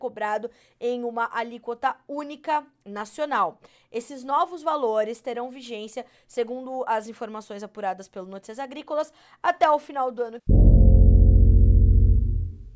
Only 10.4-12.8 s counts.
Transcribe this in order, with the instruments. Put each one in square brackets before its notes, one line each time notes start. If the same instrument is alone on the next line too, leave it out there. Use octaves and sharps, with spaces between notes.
[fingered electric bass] F1 A#1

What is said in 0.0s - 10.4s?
cobrado em uma alíquota única nacional. Esses novos valores terão vigência, segundo as informações apuradas pelo Notícias Agrícolas, até o final do ano